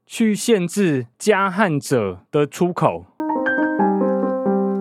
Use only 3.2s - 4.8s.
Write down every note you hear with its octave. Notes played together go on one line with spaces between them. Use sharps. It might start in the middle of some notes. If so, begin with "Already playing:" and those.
Already playing: D#4
A#5
C4
G6
D#4 G6
G3 G#5
C4
C4
G3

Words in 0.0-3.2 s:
去限制加焊者的出口，